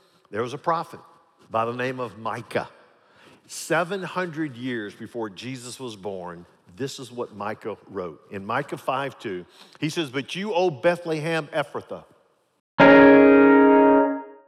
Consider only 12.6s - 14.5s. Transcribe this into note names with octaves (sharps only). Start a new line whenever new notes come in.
C#4 D#4 G#4 A#4